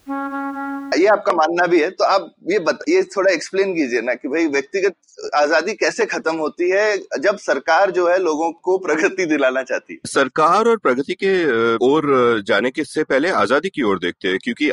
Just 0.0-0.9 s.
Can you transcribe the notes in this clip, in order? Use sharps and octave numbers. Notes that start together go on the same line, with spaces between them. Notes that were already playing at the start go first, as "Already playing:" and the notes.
C#4
C#4
C#4